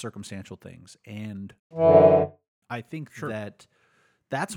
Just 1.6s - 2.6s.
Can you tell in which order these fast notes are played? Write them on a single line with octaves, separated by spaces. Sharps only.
E3 F#2 D3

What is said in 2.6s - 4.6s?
i think that that's